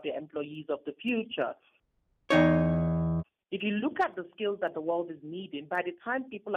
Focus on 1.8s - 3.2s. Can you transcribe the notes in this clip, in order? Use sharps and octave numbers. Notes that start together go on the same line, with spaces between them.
E2 D#4 C#5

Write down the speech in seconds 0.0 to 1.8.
their employees of the future.